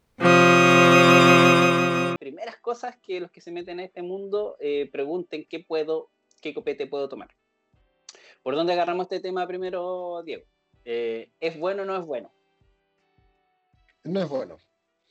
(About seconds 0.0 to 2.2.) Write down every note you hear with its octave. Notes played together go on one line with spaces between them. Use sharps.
C3 F3 C#5 D#6